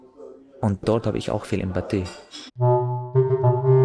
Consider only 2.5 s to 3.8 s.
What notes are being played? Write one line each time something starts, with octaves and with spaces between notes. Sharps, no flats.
B2
C3
C3
B2
C3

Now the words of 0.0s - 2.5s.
Und dort habe ich auch viel Empathie